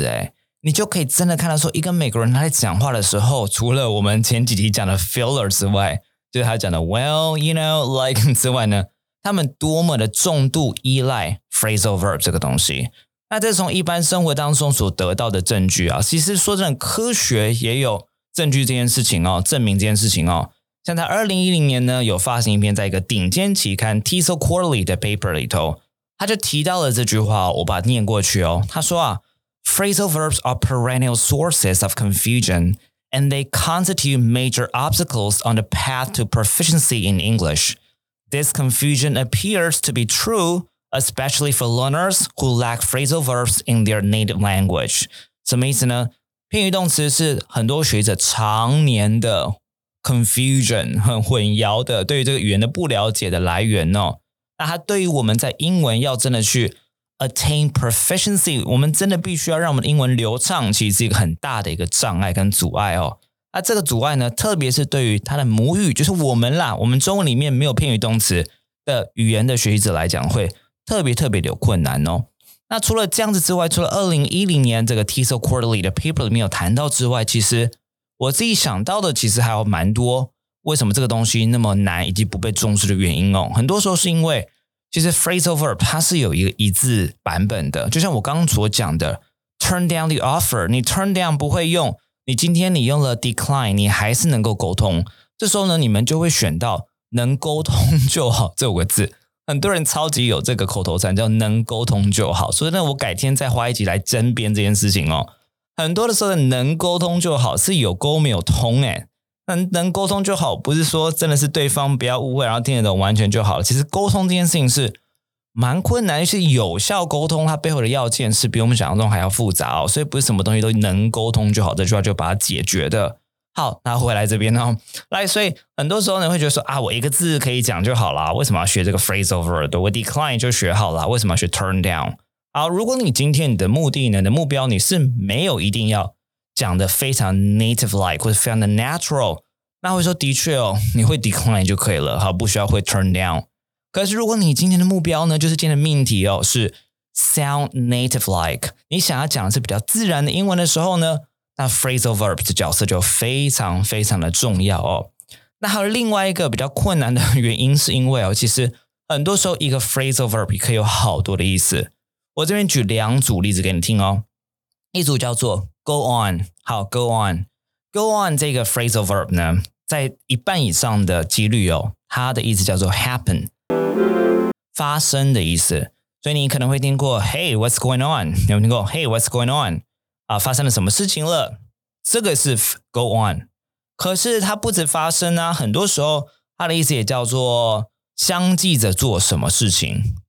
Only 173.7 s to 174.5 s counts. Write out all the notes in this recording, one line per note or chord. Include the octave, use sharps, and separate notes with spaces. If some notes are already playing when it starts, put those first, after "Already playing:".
Already playing: E3 G3 B3 D4
F#3 A3 C4 F4 G4